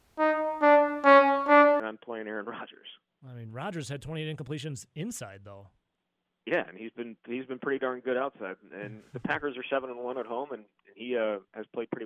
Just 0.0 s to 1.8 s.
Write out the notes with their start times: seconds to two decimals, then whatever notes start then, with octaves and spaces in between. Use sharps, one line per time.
0.19 D#4
0.62 D4
1.05 C#4
1.49 D4